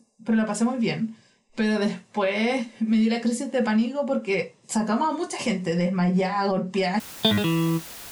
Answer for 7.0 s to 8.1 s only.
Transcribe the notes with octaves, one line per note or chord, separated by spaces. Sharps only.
A3
G#2
G#3
E3